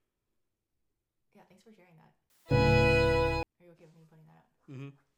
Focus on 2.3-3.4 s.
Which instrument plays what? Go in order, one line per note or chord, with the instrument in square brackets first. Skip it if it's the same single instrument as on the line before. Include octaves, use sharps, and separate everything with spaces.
[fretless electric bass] D1 A2 C#3 [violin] E4 G#5 [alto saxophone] B4